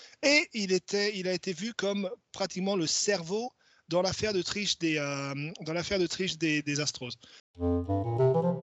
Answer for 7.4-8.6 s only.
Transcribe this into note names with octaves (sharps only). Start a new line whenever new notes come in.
F2
G2
A#2
C3
E3
F3